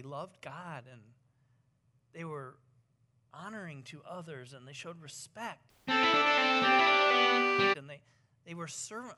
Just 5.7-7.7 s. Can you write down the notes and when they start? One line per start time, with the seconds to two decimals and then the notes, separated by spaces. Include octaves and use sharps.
5.88 C4 A4
6.03 E4
6.14 D4
6.25 A4
6.37 C4
6.62 C4 G4
6.79 E4
6.87 D4
7.10 B3
7.59 G3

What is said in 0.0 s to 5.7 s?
loved God and they were honoring to others and they showed respect